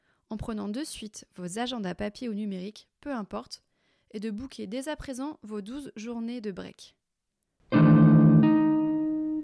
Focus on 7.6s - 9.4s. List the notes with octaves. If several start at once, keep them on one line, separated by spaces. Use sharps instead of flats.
D#3 E3 A3 D4 D#4 C5
D#4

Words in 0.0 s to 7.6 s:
en prenant de suite vos agendas papier ou numérique, peu importe, et de booker dès à présent vos 12 journées de break.